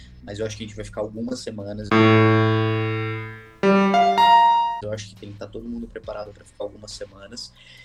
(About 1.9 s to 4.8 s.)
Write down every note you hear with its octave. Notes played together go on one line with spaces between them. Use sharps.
A2
G3
F5
A#5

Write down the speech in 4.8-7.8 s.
Eu acho que tem que estar todo mundo preparado para ficar algumas semanas.